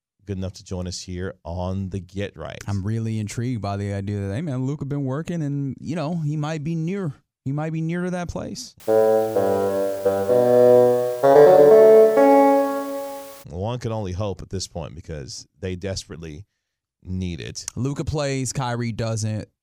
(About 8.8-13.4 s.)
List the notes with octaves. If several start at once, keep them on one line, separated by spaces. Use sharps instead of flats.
A2
G2
G2
B2
C#3
D3
F#3
D3
A3
C#4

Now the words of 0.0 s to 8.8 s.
Good enough to join us here on the Get Right. I'm really intrigued by the idea that hey man, Luka been working, and you know he might be near. He might be near to that place.